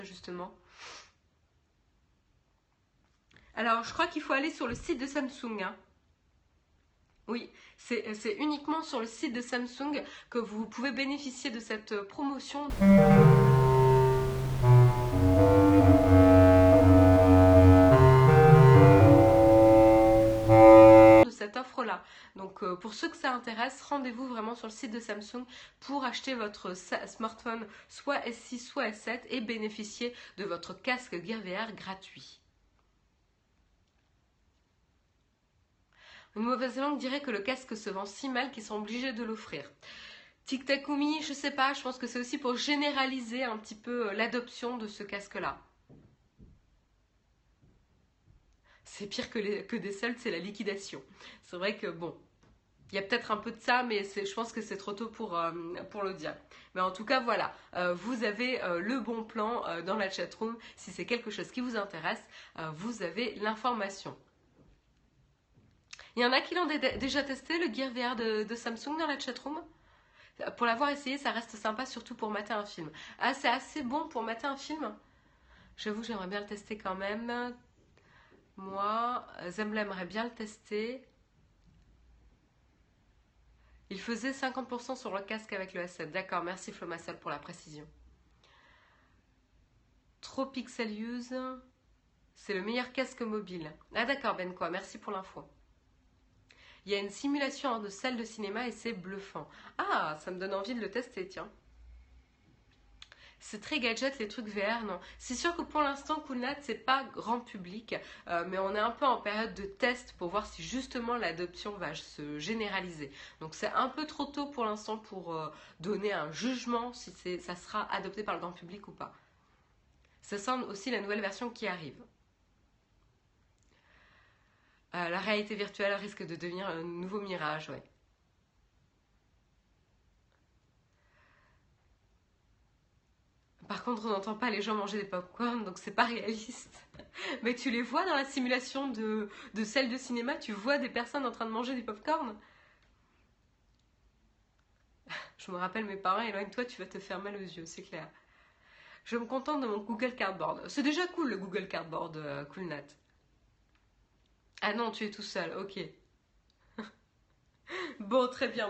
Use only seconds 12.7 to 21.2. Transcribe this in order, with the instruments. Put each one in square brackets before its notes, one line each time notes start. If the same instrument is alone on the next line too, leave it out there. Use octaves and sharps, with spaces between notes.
[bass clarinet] G3
D#3
D#3
C3
B2
F#2
G2
G2
F#2
F#2
G2
F#2
F#2
F#2
C3
D#3
C3
G2
A2
A2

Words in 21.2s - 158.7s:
de cette offre-là. Donc euh, pour ceux que ça intéresse, rendez-vous vraiment sur le site de Samsung pour acheter votre smartphone soit S6 soit S7 et bénéficier de votre casque Gear VR gratuit. Une mauvaise langue dirait que le casque se vend si mal qu'ils sont obligés de l'offrir. Tic Takumi, je sais pas, je pense que c'est aussi pour généraliser un petit peu euh, l'adoption de ce casque-là. C'est pire que, des soldes, c'est la liquidation. C'est vrai que bon, il y a peut-être un peu de ça, mais je pense que c'est trop tôt pour, euh, pour le dire. Mais en tout cas, voilà, euh, vous avez euh, le bon plan dans la chatroom. Si c'est quelque chose qui vous intéresse, vous avez l'information. Il y en a qui l'ont déjà testé, le Gear VR de, de Samsung dans la chatroom? Pour l'avoir essayé, ça reste sympa, surtout pour mater un film. Ah, c'est assez bon pour mater un film? J'avoue, j'aimerais bien le tester quand même. Moi, Zembla aimerait bien le tester. Il faisait 50% sur le casque avec le S7. D'accord, merci Flomassel pour la précision. Trop pixel use, c'est le meilleur casque mobile. Ah d'accord Ben quoi, merci pour l'info. Il y a une simulation de salle de cinéma et c'est bluffant. Ah, ça me donne envie de le tester, tiens c'est très gadget les trucs VR, non. C'est sûr que pour l'instant, Coolnat, c'est pas grand public, euh, mais on est un peu en période de test pour voir si justement l'adoption va se généraliser. Donc c'est un peu trop tôt pour l'instant pour euh, donner un jugement si ça sera adopté par le grand public ou pas. Ça semble aussi la nouvelle version qui arrive. Euh, la réalité virtuelle risque de devenir un nouveau mirage, ouais. Par contre, on n'entend pas les gens manger des pop-corn, donc c'est pas réaliste. Mais tu les vois dans la simulation de, celle de cinéma, tu vois des personnes en train de manger des pop-corn Je me rappelle mes parents, éloigne-toi, tu vas te faire mal aux yeux, c'est clair. Je me contente de mon Google Cardboard. C'est déjà cool le Google Cardboard, euh, CoolNat. Ah non, tu es tout seul, ok. Bon, très bien.